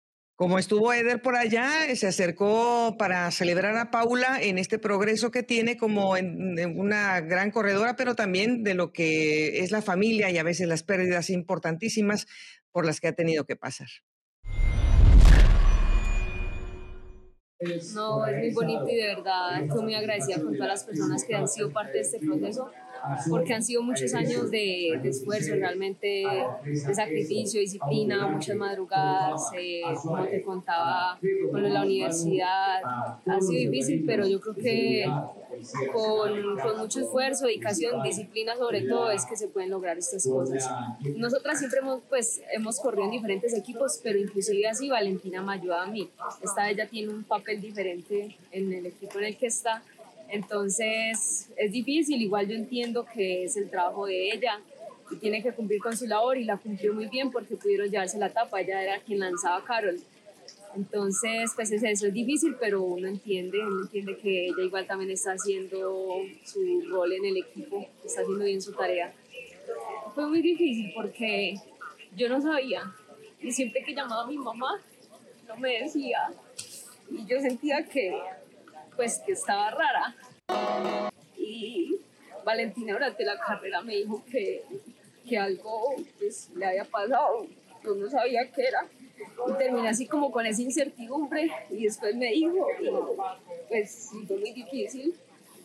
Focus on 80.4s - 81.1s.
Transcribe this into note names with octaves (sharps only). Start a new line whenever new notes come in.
G#3 B3 F#4
E3
G#3 B3 F#4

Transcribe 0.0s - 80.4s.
Como estuvo Eder por allá, se acercó para celebrar a Paula en este progreso que tiene como en, una gran corredora, pero también de lo que es la familia y a veces las pérdidas importantísimas por las que ha tenido que pasar. No, es muy bonito y de verdad estoy muy agradecida con todas las personas que han sido parte de este proceso porque han sido muchos años de, esfuerzo, realmente de sacrificio, disciplina, muchas madrugadas, eh, como te contaba, con la universidad, ha sido difícil, pero yo creo que con, con, mucho esfuerzo, dedicación, disciplina sobre todo, es que se pueden lograr estas cosas. Nosotras siempre hemos, pues, hemos corrido en diferentes equipos, pero inclusive así Valentina me ayuda a mí. Esta ella tiene un papel diferente en el equipo en el que está. Entonces es difícil, igual yo entiendo que es el trabajo de ella y tiene que cumplir con su labor y la cumplió muy bien porque pudieron llevarse la tapa, ella era quien lanzaba a Carol. Entonces, pues eso es difícil, pero uno entiende, uno entiende que ella igual también está haciendo su rol en el equipo, está haciendo bien su tarea. Fue muy difícil porque yo no sabía. Y siempre que llamaba a mi mamá no me decía y yo sentía que pues que estaba rara.